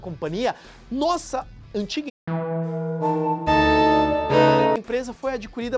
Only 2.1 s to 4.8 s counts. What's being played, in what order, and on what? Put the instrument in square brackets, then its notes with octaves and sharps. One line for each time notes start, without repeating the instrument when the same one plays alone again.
[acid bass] E3
[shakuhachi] A#4
[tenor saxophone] D#3 [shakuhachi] A5
[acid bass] D2 [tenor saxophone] D#4 [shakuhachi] E4 [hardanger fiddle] A4 A5
[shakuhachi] D5
[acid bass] C#3 [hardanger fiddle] A3 D#4 [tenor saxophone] G#4 [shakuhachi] B4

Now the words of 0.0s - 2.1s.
companhia, nossa antiga